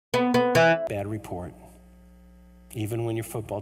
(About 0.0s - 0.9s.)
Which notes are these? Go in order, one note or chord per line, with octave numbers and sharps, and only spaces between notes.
B3
B3
E3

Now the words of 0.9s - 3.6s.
bad report, even when your football